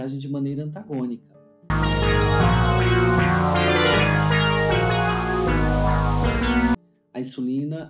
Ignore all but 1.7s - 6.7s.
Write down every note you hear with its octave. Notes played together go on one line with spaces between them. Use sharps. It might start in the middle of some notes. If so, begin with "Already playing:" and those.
Already playing: A#1 G#2 D#3
A#4
A#4
A#1 G#2 D#3 G#4
G#4
G#4
B1 A#2 F3 F#4
F#4
B1 A#2 F3 F#4
F2 D3 F3
F2 D3 F3 F4
D5
B4
A#4
G#1 G#2 D#3 G#4
G#1 G#2 D#3 A#4
A#1 A#2 F3 F#4
G#4
A#1 A#2 F3 G#4
G#1 G#2 D#3 B3
G#1 G#2 D#3
B1 B2 A#3
B3